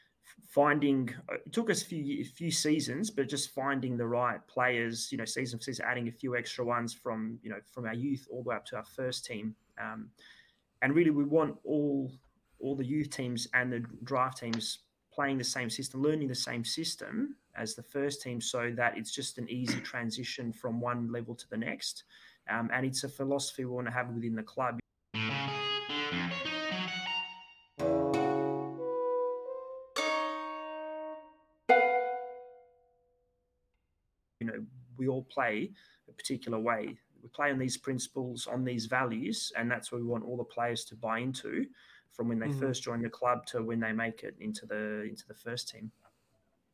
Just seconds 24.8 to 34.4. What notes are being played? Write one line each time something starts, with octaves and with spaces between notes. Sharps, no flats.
A2
C#3
G#4
D3
F2
C#5
D#4
F#3
F#5
A#5
E2 C#3
F#4
B4
C5
D#4 C#5
B4 F5 F#5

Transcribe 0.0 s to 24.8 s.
finding it took us a few a few seasons, but just finding the right players, you know, season for season, adding a few extra ones from you know from our youth all the way up to our first team, um, and really we want all all the youth teams and the draft teams playing the same system, learning the same system as the first team, so that it's just an easy transition from one level to the next. Um, and it's a philosophy we want to have within the club.